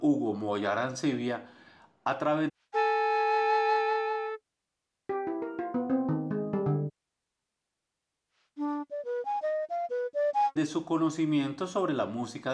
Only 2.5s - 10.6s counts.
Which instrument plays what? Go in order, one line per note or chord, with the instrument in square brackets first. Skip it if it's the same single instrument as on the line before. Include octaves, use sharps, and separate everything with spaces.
[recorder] A4 [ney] G#5
[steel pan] G4
E4
A#4
F4
B3
C4
D#3
G#3
G3
D3
[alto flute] D4
D5
B4
G#5
D#5
F5
B4
D5
G#5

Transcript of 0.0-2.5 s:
Hugo Moya Arancibia a través